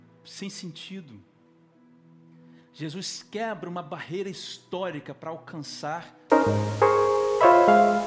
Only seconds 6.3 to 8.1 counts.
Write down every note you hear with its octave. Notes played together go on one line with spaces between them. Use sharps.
C#4 D#4 A#4 C5
G#2
G#4 A#4 C5 C#6
F4 C5 C#5 D#5 E5 B5
G#3 F5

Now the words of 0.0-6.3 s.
sem sentido. Jesus quebra uma barreira histórica para alcançar